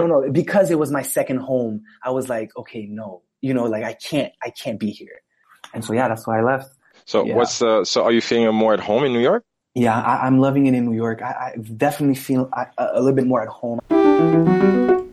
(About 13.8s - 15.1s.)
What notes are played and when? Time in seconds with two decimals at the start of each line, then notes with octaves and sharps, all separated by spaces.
13.91 E4 G4
14.04 D4
14.18 E3
14.32 E3
14.47 F#3 F#4
14.60 G3
14.74 B3
14.88 F#4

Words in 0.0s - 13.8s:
I don't know, because it was my second home, I was like, okay, no, you know, like I can't, I can't be here. And so yeah, that's why I left. So yeah. what's, uh, so are you feeling more at home in New York? Yeah, I, am loving it in New York. I, I definitely feel I, a little bit more at home.